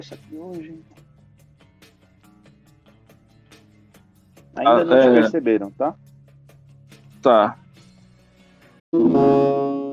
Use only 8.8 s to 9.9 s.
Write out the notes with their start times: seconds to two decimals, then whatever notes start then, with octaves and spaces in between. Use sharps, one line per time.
8.93 E3
8.99 A#2
9.04 F2
9.09 E2
9.14 C#3